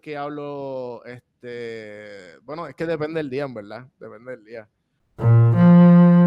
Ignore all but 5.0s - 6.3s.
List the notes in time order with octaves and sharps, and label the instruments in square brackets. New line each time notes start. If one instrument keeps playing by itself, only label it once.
[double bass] A#2
F3